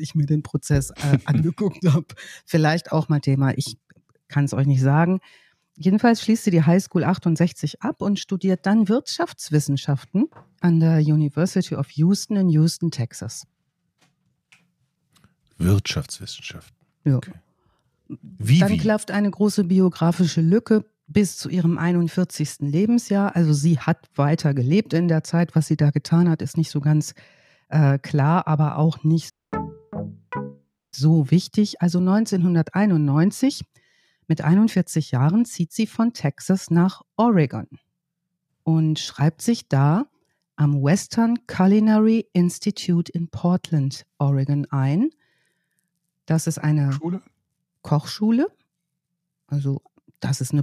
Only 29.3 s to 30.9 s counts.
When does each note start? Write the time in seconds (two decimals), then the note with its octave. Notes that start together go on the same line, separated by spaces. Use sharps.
29.53 E2 C#3 G#3 A4
29.93 G#2 E3 G#3
30.32 C#3 G#3 B4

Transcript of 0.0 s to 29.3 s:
ich mir den Prozess äh, angeguckt habe. Vielleicht auch mal Thema. Ich kann es euch nicht sagen. Jedenfalls schließt sie die Highschool 68 ab und studiert dann Wirtschaftswissenschaften an der University of Houston in Houston, Texas. Wirtschaftswissenschaften. Ja. Okay. Wie, Dann wie? klafft eine große biografische Lücke bis zu ihrem 41. Lebensjahr. Also sie hat weiter gelebt in der Zeit. Was sie da getan hat, ist nicht so ganz äh, klar, aber auch nicht